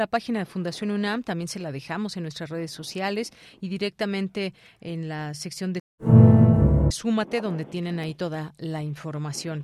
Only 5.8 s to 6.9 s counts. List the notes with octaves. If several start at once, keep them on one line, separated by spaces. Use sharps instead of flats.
G1 A#2 D#3 E3 A3
G1 C#2 G#2 E3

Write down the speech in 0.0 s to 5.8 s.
la página de Fundación UNAM, también se la dejamos en nuestras redes sociales y directamente en la sección de